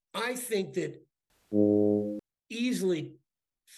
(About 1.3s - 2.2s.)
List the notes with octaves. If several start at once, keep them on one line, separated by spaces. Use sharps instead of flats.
G#2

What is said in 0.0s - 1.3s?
I think that